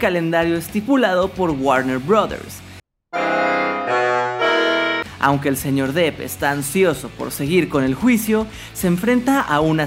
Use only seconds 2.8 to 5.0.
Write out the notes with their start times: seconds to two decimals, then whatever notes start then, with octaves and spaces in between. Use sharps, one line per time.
3.14 G2 E3 G#3 C4 G#4 F5
3.88 B2
4.40 B2 G#3 A3 E4 A#4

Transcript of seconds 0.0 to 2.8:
calendario estipulado por Warner Brothers,